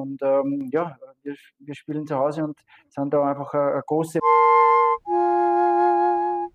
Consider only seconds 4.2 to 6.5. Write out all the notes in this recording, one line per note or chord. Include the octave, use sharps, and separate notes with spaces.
A#4 A5 C6
F4 G#5